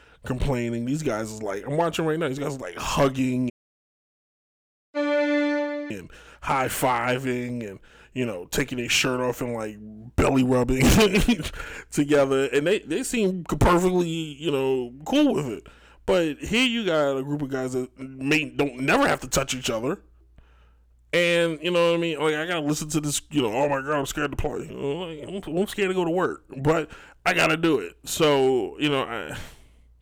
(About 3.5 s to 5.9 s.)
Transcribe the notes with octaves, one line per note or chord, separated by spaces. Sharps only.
D4